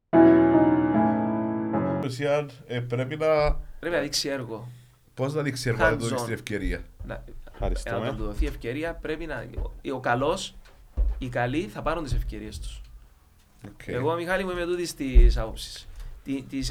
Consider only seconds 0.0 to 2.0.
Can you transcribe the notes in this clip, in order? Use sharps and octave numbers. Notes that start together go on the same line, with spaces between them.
E2 B2 F#3 C#4 E4
D#4
A2 E3 A3 C#4 E4
F#1 F#2 C#3